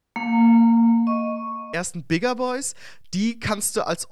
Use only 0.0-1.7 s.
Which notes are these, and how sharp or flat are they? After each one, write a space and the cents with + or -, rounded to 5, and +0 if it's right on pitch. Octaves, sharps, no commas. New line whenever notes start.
A#3 -20 F5 +25
D#5 +0 C#6 +0